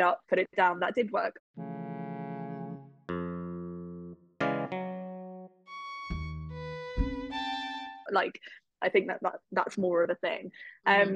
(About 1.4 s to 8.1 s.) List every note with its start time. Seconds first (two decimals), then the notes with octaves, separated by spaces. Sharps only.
1.57 C#3 E3 F3 A3
3.09 F2
4.40 C#3 E3 G#3 D5 F5
4.72 F#3
5.68 C#6
6.10 D#2
6.52 B4
6.97 C4 C#4
7.32 G5 A5